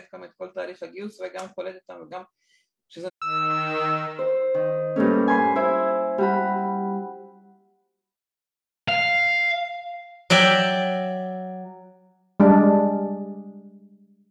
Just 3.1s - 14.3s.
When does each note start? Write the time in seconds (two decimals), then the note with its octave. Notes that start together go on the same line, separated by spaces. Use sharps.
3.22 D#3 E6
4.19 C5
4.54 D#3
4.96 G2 A#2 A3 C#4
5.28 G#5 B5 C6
5.56 E4 C5 E5
6.18 G3 F#4 B5
8.88 F5
10.30 F#3 D5 E5 G5
12.40 G3 G#3 D4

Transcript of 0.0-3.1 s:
איתם את כל תהליך הגיוס וגם קולטת אותם וגם שזה